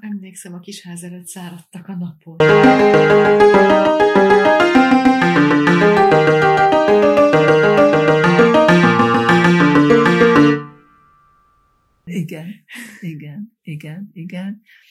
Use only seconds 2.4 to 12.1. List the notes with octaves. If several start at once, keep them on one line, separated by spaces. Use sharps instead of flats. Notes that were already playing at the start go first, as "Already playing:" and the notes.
Already playing: D#3
G#3
C4
G#3
D#3
G#3
G#3
G#4
G3
D#4
D#4
G#4
G3
G#4
D#4
F4
C4
C4
C4
F3
D3
D3
F3
G#3
G4
D#3
D#3
G4
G4
D#4
G#3
D4
D4
D#3
D#3
G#3
D4
D#3
D#3
F3
A#3
D#4
F3
A#2
A#2
A#2
F3
F3
D3
D3
A#3
F3
A#3
D3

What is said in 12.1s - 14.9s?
Igen, igen, igen, igen.